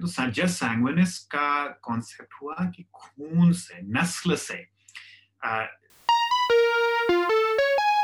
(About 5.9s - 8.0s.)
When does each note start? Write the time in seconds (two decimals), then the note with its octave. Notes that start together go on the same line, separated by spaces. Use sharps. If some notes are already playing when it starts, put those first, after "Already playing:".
6.09 A#5
6.31 B5
6.50 A#4
7.09 F4
7.29 A4
7.58 C#5
7.78 G#5